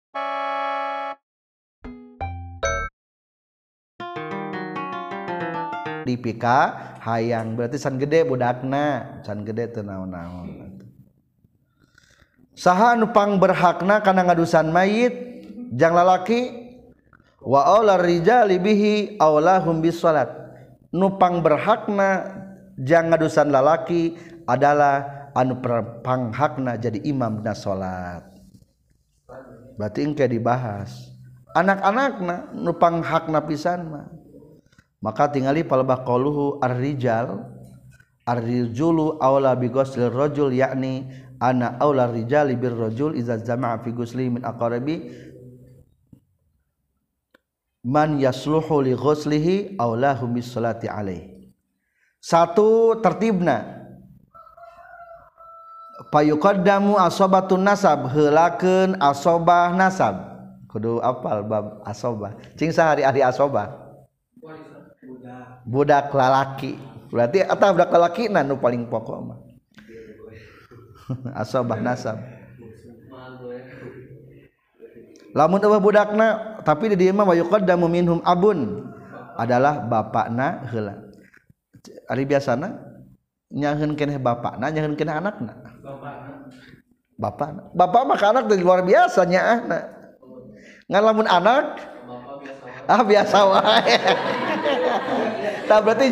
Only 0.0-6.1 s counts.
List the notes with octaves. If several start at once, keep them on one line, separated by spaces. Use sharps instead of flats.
C#4 D5 E5 G#5 C#6
B3 G#4
F2 G5
D1 A#4 C#5 E5 E6 G6 C#7
F4
D#3
G3
F#3
C#4
F4
G3
F3
E3
D4
F5
D#3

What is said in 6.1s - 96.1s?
dipika hayang berarti san gede budakna. Can gede teu naon-naon. Saha nu pang berhakna kana ngadusan mayit jang lalaki wa aula rijali bihi aulahum bis salat. Nupang berhakna jang ngadusan lalaki adalah anu panghakna jadi imam na salat. Berarti engke dibahas. anak-anak nupang hak napisan mah. Maka tingali palbah qaluhu ar-rijal ar-rijulu aula bi ghuslil rajul yakni ana aula rijali bir rajul idza jama'a fi ghusli min aqrabi. Man yasluhu li ghuslihi aulahu bis salati alaihi satu tertibna. Payuqaddamu asobatun nasab heulakeun asobah nasab. Kudu apal bab asoba. Cing sehari-hari asoba? Budak lalaki berarti atau budak lalaki nah nu paling pokok mah. Asobah nasab. Lamun eueuh budakna tapi di dieu mah wa yuqaddamu minhum abun. Adalah bapakna heula. Ari biasana nyaheun keneh bapakna nyaheun keneh anakna. Bapak bapak mah anak dari luar biasa nyaahna ngan lamun anak? Ah biasa wae. Tak berarti